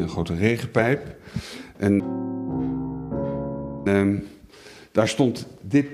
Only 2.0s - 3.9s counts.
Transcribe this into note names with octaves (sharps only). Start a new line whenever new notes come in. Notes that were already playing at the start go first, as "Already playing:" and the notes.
Already playing: A2 F#3 C4
C2 C3 D#3
C#2 C#3 F3 A3 C#4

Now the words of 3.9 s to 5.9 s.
um, daar stond dit